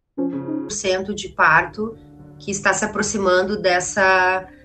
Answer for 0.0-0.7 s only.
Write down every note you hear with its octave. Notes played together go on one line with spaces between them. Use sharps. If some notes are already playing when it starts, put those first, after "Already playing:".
F3 C#4
C#3
D#4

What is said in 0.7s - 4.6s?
cento de parto que está se aproximando dessa